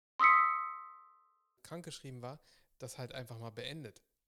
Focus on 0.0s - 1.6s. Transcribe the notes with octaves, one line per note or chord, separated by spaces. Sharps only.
C6 D#6 E6 B6 C#7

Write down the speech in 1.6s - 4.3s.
krankgeschrieben war, das halt einfach mal beendet.